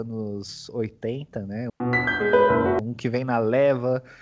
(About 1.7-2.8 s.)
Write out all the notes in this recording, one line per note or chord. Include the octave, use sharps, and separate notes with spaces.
B2
B6
G6
G#3
B4
F#1
F#4